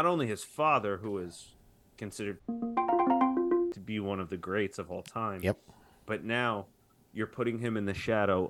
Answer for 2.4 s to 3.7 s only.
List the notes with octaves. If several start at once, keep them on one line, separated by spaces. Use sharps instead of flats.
A#3
A#3
F4 G5 C6
F5 A#5
F4
G5 C6
C4 F5 A#5
C4 G5 C6
F4
F4